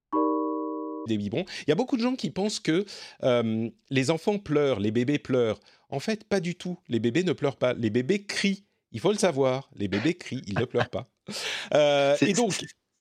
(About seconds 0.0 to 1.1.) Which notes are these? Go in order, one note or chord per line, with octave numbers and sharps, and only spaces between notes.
D#4 G4 A#4 D5 B5 C#6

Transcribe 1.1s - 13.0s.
des biberons. Il y a beaucoup de gens qui pensent que les enfants pleurent, les bébés pleurent. En fait, pas du tout. Les bébés ne pleurent pas. Les bébés crient. Il faut le savoir. Les bébés crient, ils ne pleurent pas. Et donc,